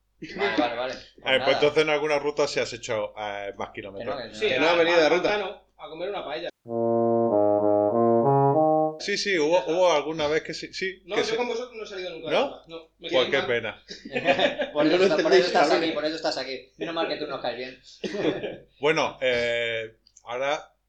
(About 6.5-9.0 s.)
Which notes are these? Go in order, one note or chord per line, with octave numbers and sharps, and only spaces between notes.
A#2
G#2
G#2
A#2
C#3
D#3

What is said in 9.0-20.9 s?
Sí, sí, hubo, hubo alguna vez que sí. sí No, que yo sí. con vosotros no he salido nunca de ¿No? ruta. No, me Pues qué mal. pena. por, No eso, lo está- por entendéis, eso estás aquí, por eso estás aquí. Menos mal que tú nos caes bien. Bueno, eh, ahora